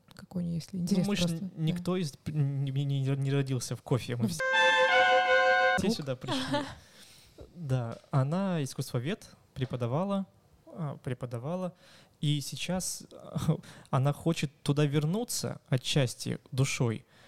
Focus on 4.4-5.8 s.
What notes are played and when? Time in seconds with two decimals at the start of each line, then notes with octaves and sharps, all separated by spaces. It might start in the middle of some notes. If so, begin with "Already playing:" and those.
Already playing: C5
4.53 A5
4.90 F#5
5.26 C5 F#5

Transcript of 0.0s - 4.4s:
какой у нее, если интересно? Ну, мы просто, ж никто да. из, не, не, не родился в кофе, мы Вдруг?